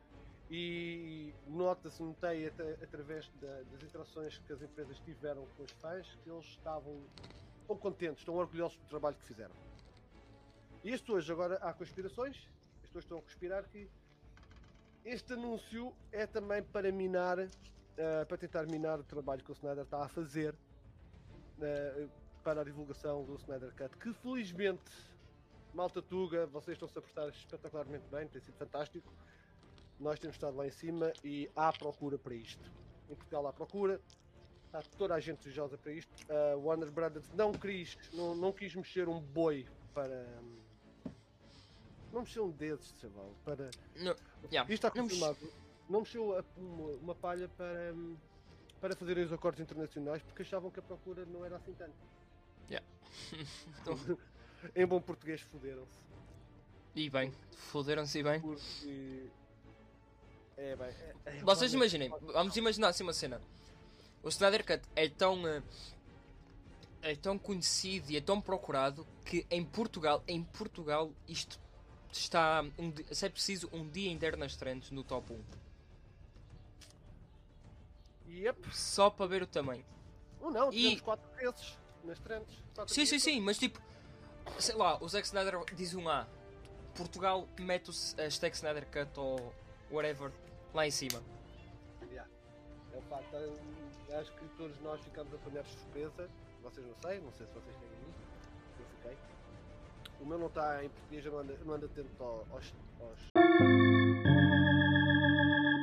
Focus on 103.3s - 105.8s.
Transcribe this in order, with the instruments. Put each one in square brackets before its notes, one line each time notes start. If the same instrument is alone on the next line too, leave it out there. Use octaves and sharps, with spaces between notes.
[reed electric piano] E4 F4 F5 [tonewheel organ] C#6 A6
[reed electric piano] G#2 C4 F4
[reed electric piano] F#2 C#3 [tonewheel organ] D4 A5 G#6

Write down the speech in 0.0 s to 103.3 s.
e nota-se, notei através da- das interações que as empresas tiveram com os fãs que eles estavam estão contentes, estão orgulhosos do trabalho que fizeram. E isto hoje, agora há conspirações, as pessoas estão a conspirar que este anúncio é também para minar, eh, para tentar minar o trabalho que o Snyder está a fazer eh, para a divulgação do Snyder Cut, que felizmente, malta Tuga, vocês estão-se a prestar espetacularmente bem, tem sido fantástico. Nós temos estado lá em cima e há procura para isto. Em Portugal há procura, está toda a gente desejosa para isto. A Warner Brothers não quis, não, não quis mexer um boi para. Não mexeu um dedo, sei lá, para. Não, yeah, Isto está não mex- confirmado. Não mexeu a- uma, uma palha para, hum, para fazerem os acordos internacionais porque achavam que a procura não era assim tanto. Então- em bom português, foderam-se. E bem, foderam-se e bem. Porque. É bem. é- é- Vocês imaginem, vamos imaginar assim uma cena. O Snyder Cut é tão. eh, é tão conhecido e é tão procurado que em Portugal, em Portugal, isto está. Um, se é preciso, um dia inteiro nas trends no top 1. Yep. Só para ver o tamanho. Ou não, E- tivemos quatro vezes. nas quatro Sim, sim, sim, mas tipo, sei lá, o Zack Snyder diz um A, Portugal mete o hashtag Snyder Cut ou whatever lá em cima. Yeah. É o facto, hum, acho que todos nós ficamos apanhados de surpresa. Vocês não sei, não sei se vocês têm aí. Eu fiquei. O meu não está em português, eu não ando, não ando atento ao- aos, aos